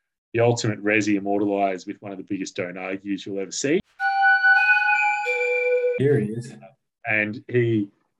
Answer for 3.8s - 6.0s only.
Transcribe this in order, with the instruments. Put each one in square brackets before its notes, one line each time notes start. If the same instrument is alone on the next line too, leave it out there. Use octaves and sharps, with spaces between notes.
[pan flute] G5 [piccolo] F#6
[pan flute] G#5
[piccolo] D7
[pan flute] B4